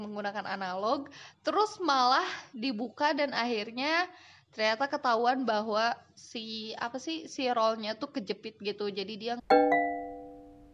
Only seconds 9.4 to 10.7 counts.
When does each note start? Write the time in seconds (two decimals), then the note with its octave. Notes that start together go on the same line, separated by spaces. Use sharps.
9.50 D4 B4 D#5 G5
9.72 F5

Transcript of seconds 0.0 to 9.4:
menggunakan analog. Terus malah dibuka dan akhirnya ternyata ketahuan bahwa si apa sih si rollnya tuh kejepit gitu. Jadi dia